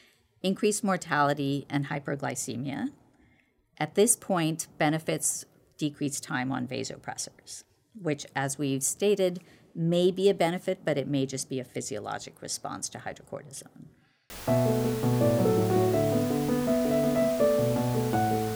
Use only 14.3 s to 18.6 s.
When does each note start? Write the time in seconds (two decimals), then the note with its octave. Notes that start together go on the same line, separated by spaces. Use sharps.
14.48 B2 E5
14.66 A3
14.84 A3
15.03 B2
15.21 A2 D5
15.39 F#3
15.45 A4
15.57 A2
15.70 F#4
15.76 A2
15.93 D3 E5
16.12 B3
16.30 D3
16.48 B3
16.67 B3 E5
16.85 D3
16.91 E5
17.04 B3
17.16 E5
17.22 B3
17.40 A3 D5
17.58 B2
17.76 B2
17.95 A3
18.13 A2 F#5
18.31 A3